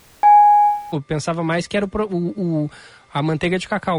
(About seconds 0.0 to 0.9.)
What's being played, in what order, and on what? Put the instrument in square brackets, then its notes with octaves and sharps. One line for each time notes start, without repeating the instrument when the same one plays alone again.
[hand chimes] G#5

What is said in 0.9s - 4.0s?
Eu pensava mais que era o, o- o- a manteiga de cacau